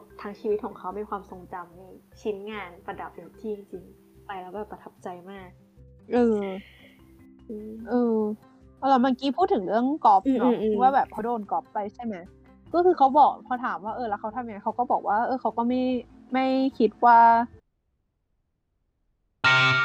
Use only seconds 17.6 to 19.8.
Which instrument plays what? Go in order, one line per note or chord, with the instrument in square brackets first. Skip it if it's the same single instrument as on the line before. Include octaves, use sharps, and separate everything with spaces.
[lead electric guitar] C3 [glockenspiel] F6 A#6 C#7